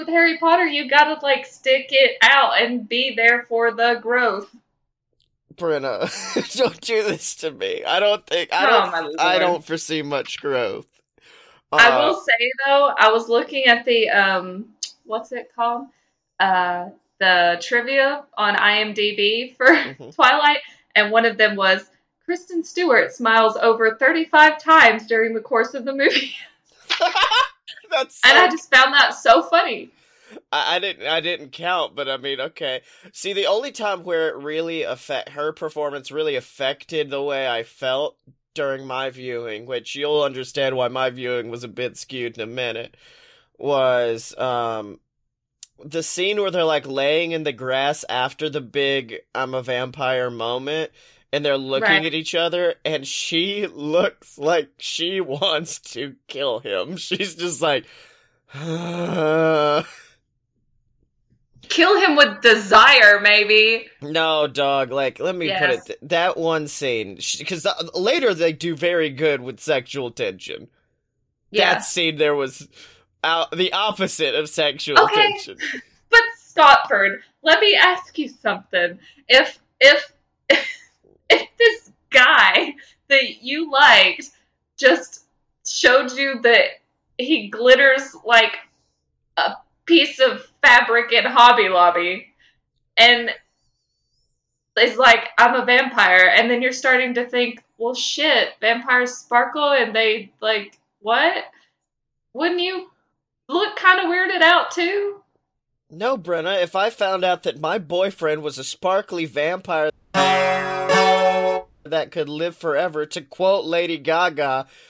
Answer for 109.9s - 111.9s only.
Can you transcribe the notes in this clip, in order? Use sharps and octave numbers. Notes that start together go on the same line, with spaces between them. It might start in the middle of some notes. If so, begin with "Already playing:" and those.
C#3 F#3
F#3 A4 C#5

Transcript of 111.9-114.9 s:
that could live forever, to quote Lady Gaga,